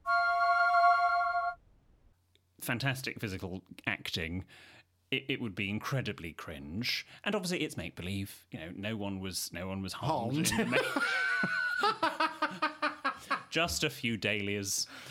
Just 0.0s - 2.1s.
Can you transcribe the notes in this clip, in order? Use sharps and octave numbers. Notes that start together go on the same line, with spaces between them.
F5 C#6 F6